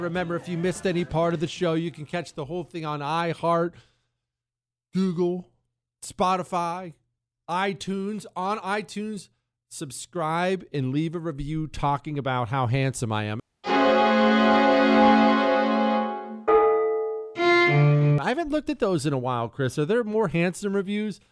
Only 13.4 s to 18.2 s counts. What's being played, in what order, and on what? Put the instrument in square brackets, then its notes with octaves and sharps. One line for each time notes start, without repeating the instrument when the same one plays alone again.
[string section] A3 C#4 F#4 G#4 C5
[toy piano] E4 A4 D#5 F5 G#5 E6
[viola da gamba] F4
D3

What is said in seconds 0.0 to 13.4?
Remember, if you missed any part of the show, you can catch the whole thing on iHeart, Google, Spotify, iTunes. On iTunes, subscribe and leave a review talking about how handsome I am.